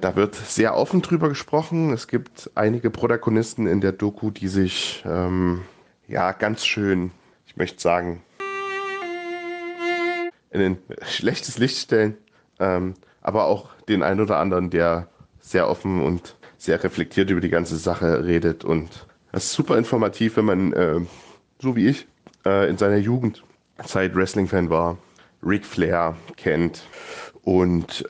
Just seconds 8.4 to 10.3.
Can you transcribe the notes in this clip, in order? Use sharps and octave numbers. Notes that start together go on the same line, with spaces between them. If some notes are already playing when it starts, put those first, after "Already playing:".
Already playing: G4
F4
F4